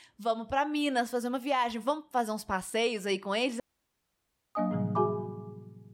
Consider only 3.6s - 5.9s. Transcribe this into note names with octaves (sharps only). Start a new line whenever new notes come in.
F#3 A#3 D4 D#5 G#5 D#6
A2 C3 E3 F3 G3
F#4 G#4 E5 G#5 B5 D6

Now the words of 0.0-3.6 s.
Vamos pra Minas fazer uma viagem, vamos fazer uns passeios aí com eles?